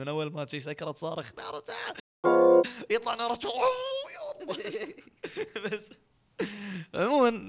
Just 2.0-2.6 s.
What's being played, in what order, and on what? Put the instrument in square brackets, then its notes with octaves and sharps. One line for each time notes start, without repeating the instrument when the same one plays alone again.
[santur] F3 G#3 B3 F4 C#5 F5